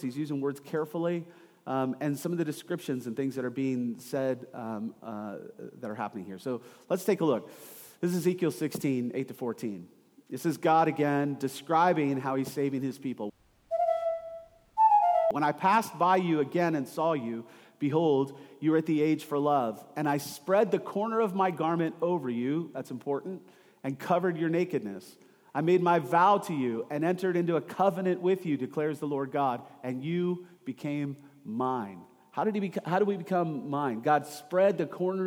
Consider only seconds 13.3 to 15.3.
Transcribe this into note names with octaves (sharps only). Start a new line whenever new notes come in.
E5
F5
E5
A5
G#5
F5
E5